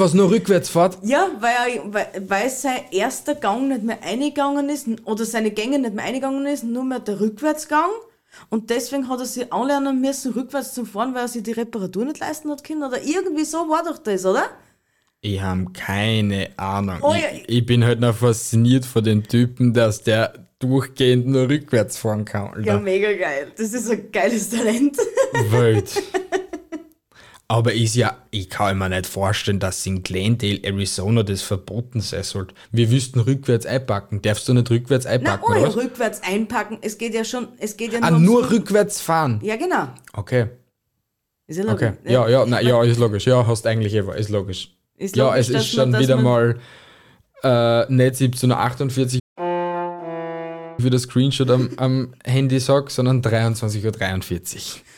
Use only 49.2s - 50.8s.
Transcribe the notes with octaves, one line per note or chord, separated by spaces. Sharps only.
F3
E3